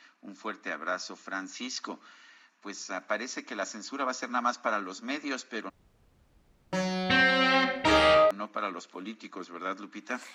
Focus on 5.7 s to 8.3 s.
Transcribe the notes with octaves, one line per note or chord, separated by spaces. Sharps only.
F#3
C4
D#4 G4 G#4 A#4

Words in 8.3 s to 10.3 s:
no para los políticos, ¿verdad, Lupita?